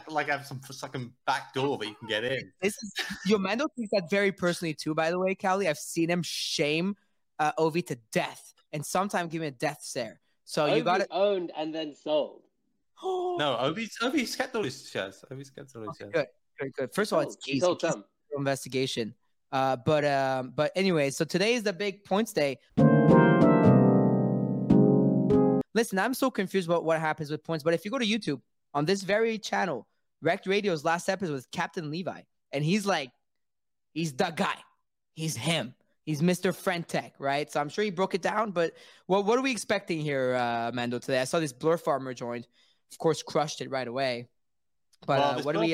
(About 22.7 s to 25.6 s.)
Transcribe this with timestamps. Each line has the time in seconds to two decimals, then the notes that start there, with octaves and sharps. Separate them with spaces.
22.77 D3 D#3 A3 A#3 C#4 C5
23.08 E3 F#3 A#3 G4 A#4 C5
23.41 A#3 D4 C5 E5
23.63 C3 G3 B3 A4 D#5
24.70 C#3 F#3 G#3 C4 D#4
25.30 C4 G#4